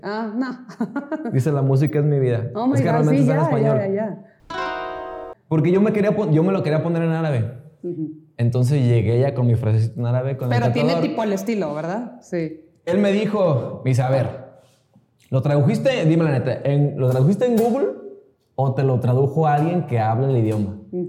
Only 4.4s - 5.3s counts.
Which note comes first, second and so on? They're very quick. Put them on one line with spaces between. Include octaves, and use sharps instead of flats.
E4 F#4 C5 A#4 D#4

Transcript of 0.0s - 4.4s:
Ah, no. Dice la música es mi vida. Oh my es que God, realmente sí, está en ya, español. ya, ya, ya.